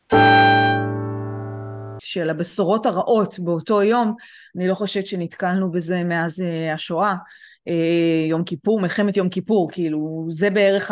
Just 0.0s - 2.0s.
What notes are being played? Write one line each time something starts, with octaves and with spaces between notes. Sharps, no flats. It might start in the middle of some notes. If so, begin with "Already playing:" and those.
A2 G3 D4 A4 G5